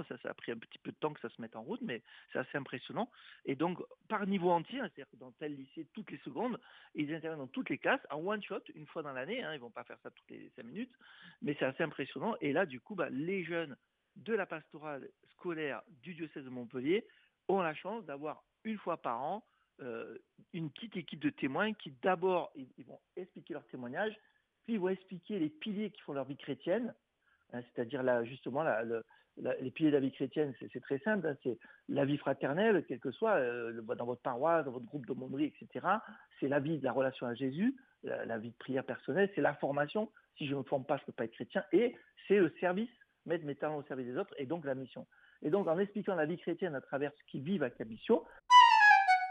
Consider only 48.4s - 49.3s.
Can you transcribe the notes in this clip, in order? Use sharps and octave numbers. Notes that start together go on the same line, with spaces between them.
B5
A#5
A5
G#5
G5
F#5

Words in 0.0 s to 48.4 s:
Ça, ça a pris un petit peu de temps que ça se mette en route, mais c'est assez impressionnant. Et donc, par niveau entier, hein, c'est-à-dire que dans tel lycée, toutes les secondes, ils interviennent dans toutes les classes, en one shot, une fois dans l'année. Hein, ils ne vont pas faire ça toutes les cinq minutes, mais c'est assez impressionnant. Et là, du coup, bah, les jeunes de la pastorale scolaire du diocèse de Montpellier ont la chance d'avoir une fois par an euh, une petite équipe de témoins qui d'abord ils, vont expliquer leur témoignage, puis ils vont expliquer les piliers qui font leur vie chrétienne, hein, c'est-à-dire là justement les piliers de la vie chrétienne, c'est très simple, hein, c'est la vie fraternelle, quel que soit, euh, dans votre paroisse, dans votre groupe de d'aumônerie, etc. C'est la vie de la relation à Jésus, la, vie de prière personnelle, c'est la formation. Si je ne me forme pas, je ne peux pas être chrétien. Et c'est le service, mettre mes talents au service des autres, et donc la mission. Et donc, en expliquant la vie chrétienne à travers ce qu'ils vivent à Cabissio,